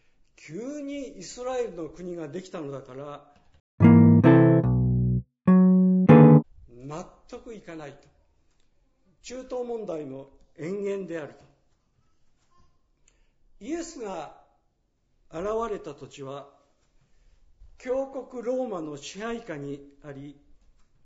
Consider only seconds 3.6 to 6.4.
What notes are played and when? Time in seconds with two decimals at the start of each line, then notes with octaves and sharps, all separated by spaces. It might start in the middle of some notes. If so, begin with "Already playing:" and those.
3.80 G#2 E3 A#3
4.24 C3 E3 C4 E4 G#4 A4
4.64 B1
5.47 F#3
6.09 D3 D#3 A#3 G#4 A4 B4